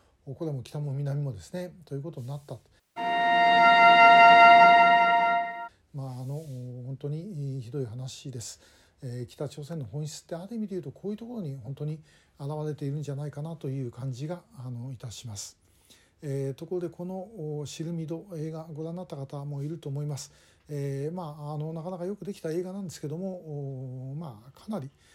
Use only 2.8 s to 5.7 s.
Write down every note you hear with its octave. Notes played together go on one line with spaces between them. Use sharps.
F5 A#5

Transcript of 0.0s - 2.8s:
これも北も南もですねということになった、